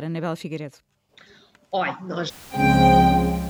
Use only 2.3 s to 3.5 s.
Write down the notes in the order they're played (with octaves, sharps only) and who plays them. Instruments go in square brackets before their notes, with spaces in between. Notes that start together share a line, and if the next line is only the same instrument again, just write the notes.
[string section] C#2 C#3 F3 G#3 C4 G5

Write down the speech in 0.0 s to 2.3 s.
Anabela Figueiredo? Olha, nós